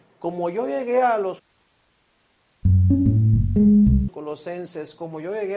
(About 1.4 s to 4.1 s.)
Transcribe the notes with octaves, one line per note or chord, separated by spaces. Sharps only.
F#2
C#4
A2
F#1
G#3
C2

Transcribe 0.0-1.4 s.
como yo llegué a los